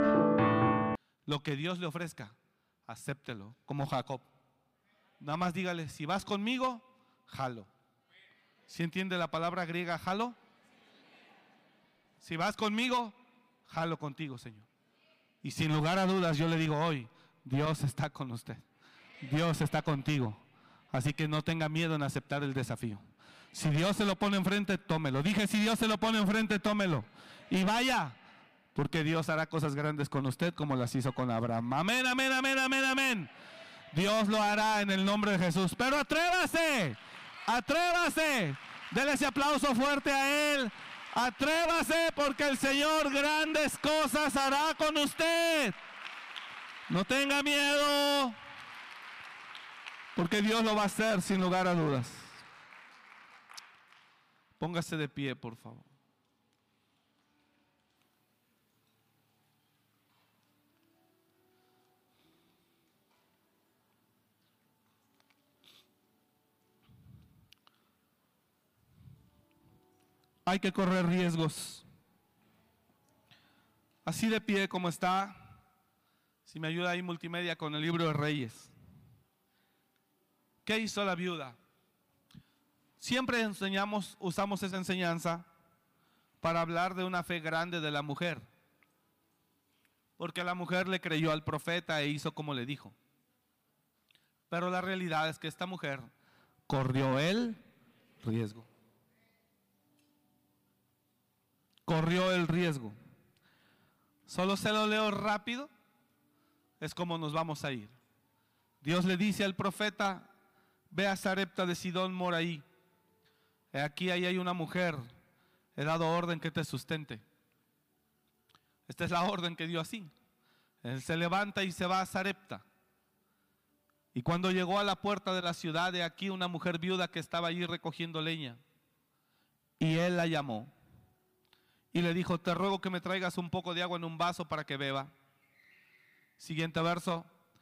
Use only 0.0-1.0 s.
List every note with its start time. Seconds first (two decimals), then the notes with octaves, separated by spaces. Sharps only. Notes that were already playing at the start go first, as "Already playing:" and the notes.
Already playing: A3 D4
0.14 E3
0.38 A2
0.62 A2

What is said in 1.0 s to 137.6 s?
Lo que Dios le ofrezca, acéptelo, como Jacob. Nada más dígale, si vas conmigo, jalo. ¿Si entiende la palabra griega jalo? Si vas conmigo, jalo contigo, Señor. Y sin lugar a dudas, yo le digo hoy, Dios está con usted. Dios está contigo. Así que no tenga miedo en aceptar el desafío. Si Dios se lo pone enfrente, tómelo. Dije, si Dios se lo pone enfrente, tómelo. Y vaya, porque Dios hará cosas grandes con usted como las hizo con Abraham. Amén, amén, amén, amén, amén. Dios lo hará en el nombre de Jesús. Pero atrévase, atrévase. Dele ese aplauso fuerte a Él. Atrévase porque el Señor grandes cosas hará con usted. No tenga miedo, porque Dios lo va a hacer sin lugar a dudas. Póngase de pie, por favor. Hay que correr riesgos. Así de pie como está, si me ayuda ahí multimedia con el libro de Reyes. ¿Qué hizo la viuda? Siempre enseñamos, usamos esa enseñanza para hablar de una fe grande de la mujer. Porque la mujer le creyó al profeta e hizo como le dijo. Pero la realidad es que esta mujer corrió el riesgo. Corrió el riesgo. Solo se lo leo rápido. Es como nos vamos a ir. Dios le dice al profeta, ve a Sarepta de Sidón, mora. Aquí ahí hay una mujer. He dado orden que te sustente. Esta es la orden que dio así. Él se levanta y se va a Sarepta. Y cuando llegó a la puerta de la ciudad, de aquí una mujer viuda que estaba allí recogiendo leña. Y él la llamó. Y le dijo, te ruego que me traigas un poco de agua en un vaso para que beba. Siguiente verso.